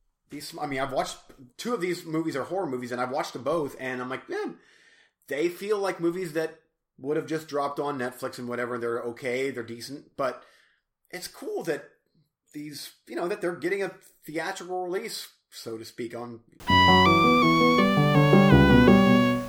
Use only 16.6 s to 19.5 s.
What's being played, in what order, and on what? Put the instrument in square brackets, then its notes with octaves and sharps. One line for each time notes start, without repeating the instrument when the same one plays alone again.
[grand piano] F#2 [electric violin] B5
[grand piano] F#3
[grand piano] E3 [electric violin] D6
[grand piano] B3
[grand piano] E3 [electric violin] C#6
[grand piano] B3
[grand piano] G3 [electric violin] D5
[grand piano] D3
[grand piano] D3 [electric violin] C#5
[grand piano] G3
[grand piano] C#2 [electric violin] B4
[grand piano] B2
[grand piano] G3 [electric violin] C#5
[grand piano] B2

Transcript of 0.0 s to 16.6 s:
these, I mean, I've watched two of these movies are horror movies, and I've watched them both, and I'm like, man, they feel like movies that would have just dropped on Netflix and whatever. They're okay, they're decent, but it's cool that these, you know, that they're getting a theatrical release, so to speak, on